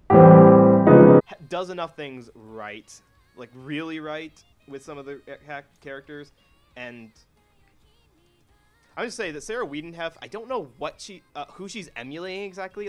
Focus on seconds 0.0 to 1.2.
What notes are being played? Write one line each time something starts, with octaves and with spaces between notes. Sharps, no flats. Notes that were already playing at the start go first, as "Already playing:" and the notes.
A2 E3 G3 C4 G4
C#3 F3 G#3 B3 D#4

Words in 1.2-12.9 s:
does enough things right like really right with some of the ha- characters, and I'm just say that Sarah Wiedenheft. I don't know what she, uh, who she's emulating exactly.